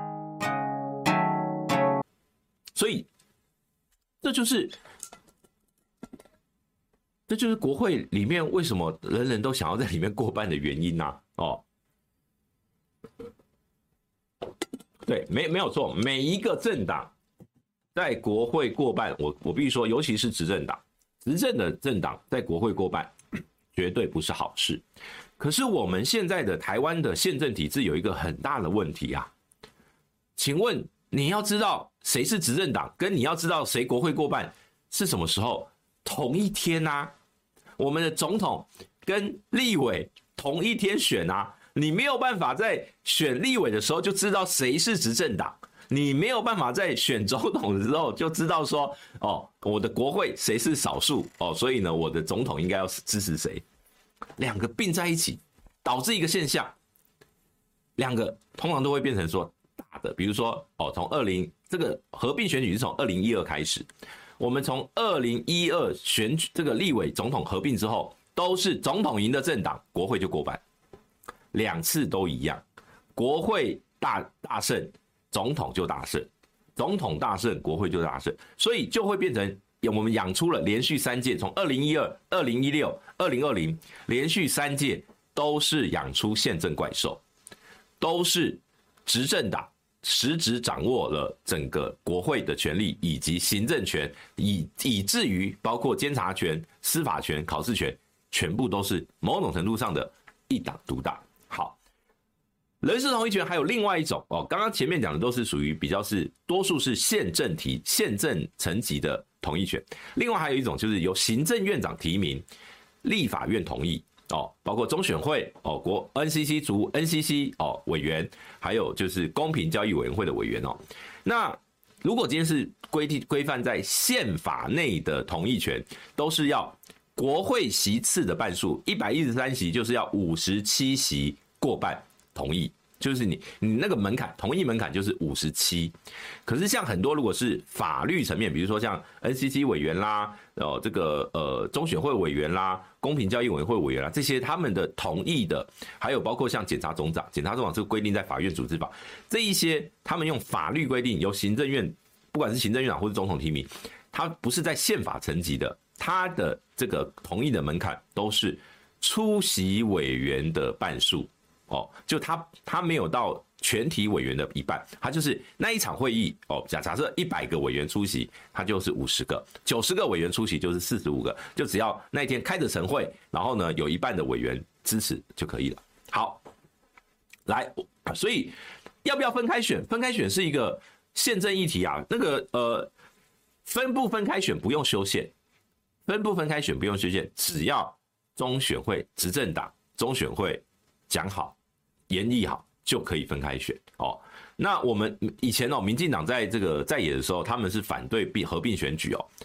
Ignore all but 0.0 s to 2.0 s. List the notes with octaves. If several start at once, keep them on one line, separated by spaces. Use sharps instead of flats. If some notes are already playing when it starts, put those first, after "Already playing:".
Already playing: D#3 G#3
C#3 G#3 D#5 F#5
D#3 F#3 A3 E5 G#5
C#3 F#3 A3 C#5 E5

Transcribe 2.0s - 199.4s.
所以这就是这就是国会里面为什么人人都想要在里面过半的原因呐，哦，对，没没有错，每一个政党。在国会过半，我我必须说，尤其是执政党，执政的政党在国会过半，绝对不是好事。可是我们现在的台湾的宪政体制有一个很大的问题啊，请问你要知道谁是执政党，跟你要知道谁国会过半是什么时候？同一天啊，我们的总统跟立委同一天选啊，你没有办法在选立委的时候就知道谁是执政党。你没有办法在选总统的时候就知道说，哦，我的国会谁是少数哦，所以呢，我的总统应该要支持谁？两个并在一起，导致一个现象，两个通常都会变成说大的，比如说哦，从二零这个合并选举是从二零一二开始，我们从二零一二选举这个立委总统合并之后，都是总统赢的政党，国会就过半，两次都一样，国会大大胜。总统就大胜，总统大胜，国会就大胜，所以就会变成我们养出了连续三届，从二零一二、二零一六、二零二零连续三届都是养出宪政怪兽，都是执政党实质掌握了整个国会的权力以及行政权，以以至于包括监察权、司法权、考试权，全部都是某种程度上的一党独大。好。人事同意权还有另外一种哦，刚刚前面讲的都是属于比较是多数是宪政提宪政层级的同意权，另外还有一种就是由行政院长提名，立法院同意哦，包括中选会哦、国 NCC 族 NCC 哦委员，还有就是公平交易委员会的委员哦。那如果今天是规定规范在宪法内的同意权，都是要国会席次的半数，一百一十三席就是要五十七席过半。同意就是你，你那个门槛，同意门槛就是五十七。可是像很多如果是法律层面，比如说像 NCC 委员啦，哦这个呃中选会委员啦，公平交易委员会委员啦，这些他们的同意的，还有包括像检察总长，检察总长这个规定在法院组织法，这一些他们用法律规定由行政院，不管是行政院长或是总统提名，他不是在宪法层级的，他的这个同意的门槛都是出席委员的半数。哦，就他他没有到全体委员的一半，他就是那一场会议哦。假假设一百个委员出席，他就是五十个；九十个委员出席就是四十五个。就只要那一天开着晨会，然后呢有一半的委员支持就可以了。好，来，所以要不要分开选？分开选是一个宪政议题啊。那个呃，分不分开选不用修宪，分不分开选不用修宪，只要中选会执政党中选会讲好。演绎好就可以分开选哦。那我们以前哦，民进党在这个在野的时候，他们是反对并合并选举哦。